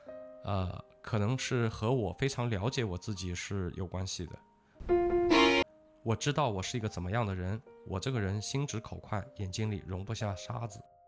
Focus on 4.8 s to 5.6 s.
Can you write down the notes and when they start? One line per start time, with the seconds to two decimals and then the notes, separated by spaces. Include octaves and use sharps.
4.89 F4
5.10 F4
5.30 C#4 E4 F4 A#4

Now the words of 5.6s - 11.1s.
我知道我是一个怎么样的人，我这个人心直口快，眼睛里容不下沙子。